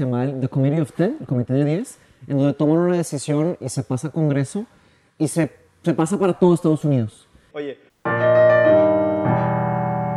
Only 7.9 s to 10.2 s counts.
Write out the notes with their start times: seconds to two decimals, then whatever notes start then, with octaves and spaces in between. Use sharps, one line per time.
8.05 A#2 F3 D5
8.20 D#5
8.35 D#5
8.50 D5
8.65 G2 D#3 G3 D#5
9.25 E2 B2 G3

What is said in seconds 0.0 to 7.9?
llama el The Committee of Ten, el Comité de 10, en donde toman una decisión y se pasa a Congreso y se, se pasa para todo Estados Unidos. Oye,